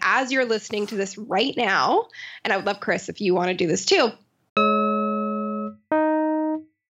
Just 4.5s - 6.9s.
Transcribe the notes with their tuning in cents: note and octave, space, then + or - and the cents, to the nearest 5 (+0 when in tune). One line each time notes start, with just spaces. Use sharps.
G#3 +30 C#5 +0 E6 -40
D#4 +0 D#5 +0